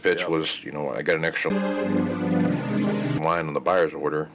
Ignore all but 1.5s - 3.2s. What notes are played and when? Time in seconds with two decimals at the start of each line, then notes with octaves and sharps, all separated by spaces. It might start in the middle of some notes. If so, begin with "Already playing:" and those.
Already playing: G3 D4 G#4 C5
1.78 G2 F3 B3 D4
2.38 C3 D#3 G#3 D4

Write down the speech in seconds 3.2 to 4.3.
line on the buyer's order.